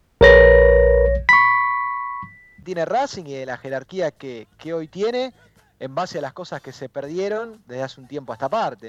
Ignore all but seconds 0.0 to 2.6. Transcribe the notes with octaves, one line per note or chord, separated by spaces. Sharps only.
A#1 A#4 B4 C#5 A#6
B5 C#6 B6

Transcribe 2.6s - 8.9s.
tiene Racing y de la jerarquía que, que hoy tiene en base a las cosas que se perdieron desde hace un tiempo a esta parte.